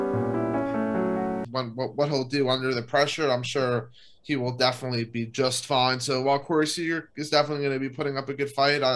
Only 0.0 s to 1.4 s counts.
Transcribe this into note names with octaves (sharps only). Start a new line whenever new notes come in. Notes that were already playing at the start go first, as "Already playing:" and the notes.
Already playing: G3 B3 C#4
A#2
E4
C#4
A3
F#3
F#4